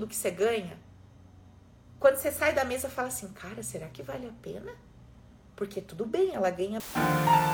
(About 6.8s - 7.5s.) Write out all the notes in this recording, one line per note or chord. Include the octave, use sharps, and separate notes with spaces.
D#2 D3 F3 G5
A#5
A5